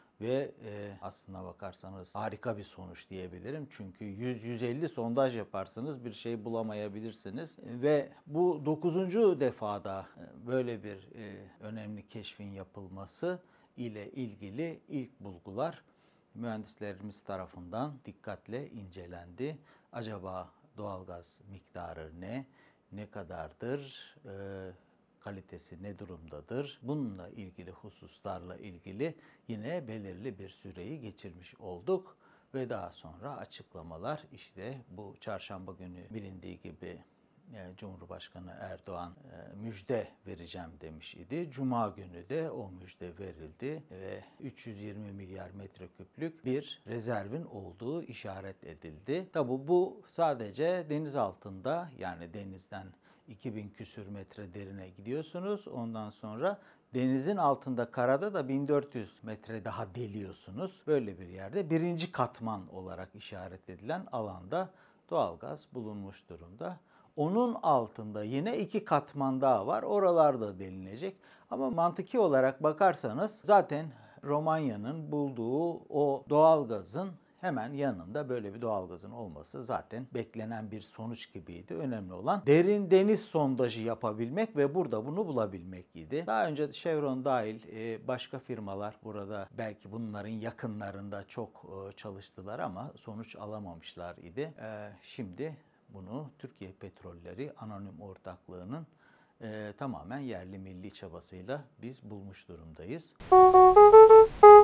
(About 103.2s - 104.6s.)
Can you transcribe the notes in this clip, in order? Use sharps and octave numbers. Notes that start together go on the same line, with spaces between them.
F#4
F#4
G#4
A4
A4
G#4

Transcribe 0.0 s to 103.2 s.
ve e, aslına bakarsanız harika bir sonuç diyebilirim. Çünkü 100-150 sondaj yaparsanız bir şey bulamayabilirsiniz. Ve bu 9. defada böyle bir önemli keşfin yapılması ile ilgili ilk bulgular mühendislerimiz tarafından dikkatle incelendi. Acaba doğalgaz miktarı ne? Ne kadardır? E, kalitesi ne durumdadır? Bununla ilgili hususlarla ilgili yine belirli bir süreyi geçirmiş olduk ve daha sonra açıklamalar işte bu çarşamba günü bilindiği gibi Cumhurbaşkanı Erdoğan e, müjde vereceğim demiş idi. Cuma günü de o müjde verildi ve 320 milyar metreküplük bir rezervin olduğu işaret edildi. Tabi bu sadece deniz altında yani denizden 2000 küsür metre derine gidiyorsunuz. Ondan sonra denizin altında karada da 1400 metre daha deliyorsunuz. Böyle bir yerde birinci katman olarak işaret edilen alanda doğalgaz bulunmuş durumda. Onun altında yine iki katman daha var. Oralar da delinecek. Ama mantıki olarak bakarsanız zaten Romanya'nın bulduğu o doğalgazın hemen yanında böyle bir doğalgazın olması zaten beklenen bir sonuç gibiydi. Önemli olan derin deniz sondajı yapabilmek ve burada bunu bulabilmek idi. Daha önce Chevron dahil e, başka firmalar burada belki bunların yakınlarında çok e, çalıştılar ama sonuç alamamışlar idi. E, şimdi bunu Türkiye Petrolleri Anonim Ortaklığı'nın e, tamamen yerli milli çabasıyla biz bulmuş durumdayız.